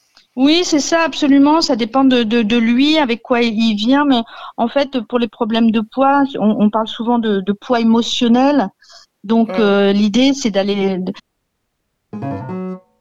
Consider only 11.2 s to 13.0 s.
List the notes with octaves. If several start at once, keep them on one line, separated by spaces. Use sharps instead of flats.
G#3
C#3
G2
C3
F#3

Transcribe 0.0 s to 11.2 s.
Oui, c'est ça, absolument. Ça dépend de, de, de, lui, avec quoi il vient. Mais en fait, pour les problèmes de poids, on, on parle souvent de, de, poids émotionnel. Donc, mmh. euh, l'idée, c'est d'aller